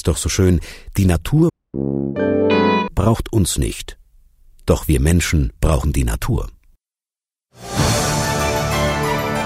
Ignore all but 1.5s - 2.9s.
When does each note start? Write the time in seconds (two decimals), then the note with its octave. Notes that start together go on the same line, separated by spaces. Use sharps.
1.74 C#2
2.16 G2 A3 C4 A4 D5 G6
2.51 F#3 G#3 B4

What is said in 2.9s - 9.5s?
braucht uns nicht. Doch wir Menschen brauchen die Natur.